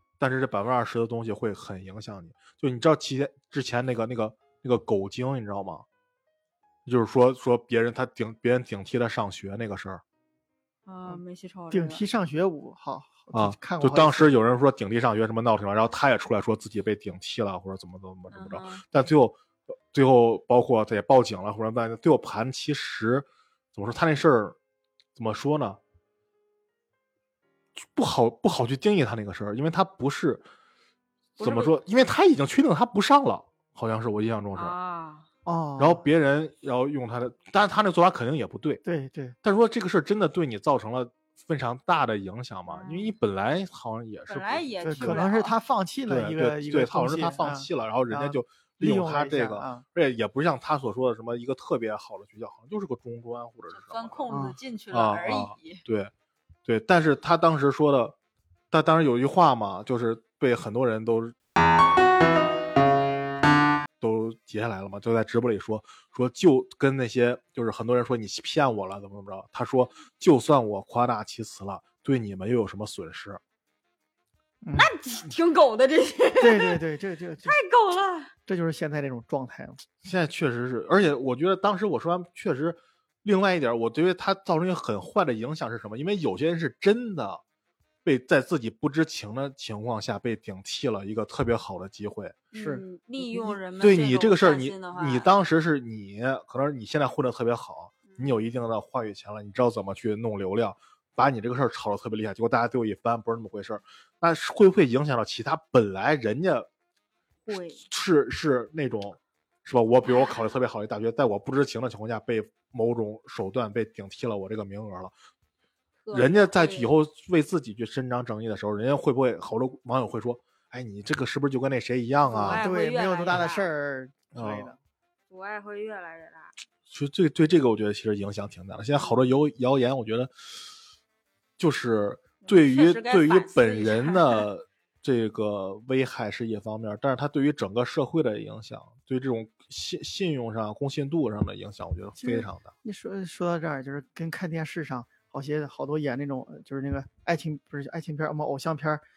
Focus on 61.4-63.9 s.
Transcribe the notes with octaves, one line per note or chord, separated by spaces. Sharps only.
E2
C#6
F#4
E3
D#4
C#3
D3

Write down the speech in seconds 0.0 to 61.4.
但是这百分之二十的东西会很影响你。就你知道之前之前那个那个那个狗精，你知道吗？就是说说别人他顶别人顶替他上学那个事儿啊，没记仇。顶替上学舞，好啊，看过。就当时有人说顶替上学什么闹挺了，然后他也出来说自己被顶替了或者怎么怎么怎么着，嗯但最后最后包括他也报警了或者那，最后盘其实怎么说他那事儿怎么说呢？不好不好去定义他那个事儿，因为他不是不是怎么说，因为他已经确定他不上了，好像是我印象中是。啊，哦，然后别人要用他的，当然他那做法肯定也不对，对对。但是说这个事儿真的对你造成了非常大的影响吗？因为你嗯本来好像也是本来也可能是他放弃了对一个对对，一个东西，好像是他放啊弃了，然后人家啊就利用他这个，而且也不像他所说的什么一个特别好的学校，好像就是个中专或者是什钻么空子啊进去了啊而啊已。对对，但是他当时说的，他当时有一句话嘛，就是被很多人都